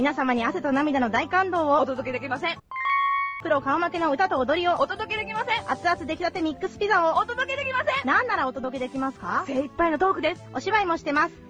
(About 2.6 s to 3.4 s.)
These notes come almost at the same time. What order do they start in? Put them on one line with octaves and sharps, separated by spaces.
C6 C7 A#6 C#6 C#7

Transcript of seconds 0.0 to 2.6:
皆様に汗と涙の大感動おを、届けできません。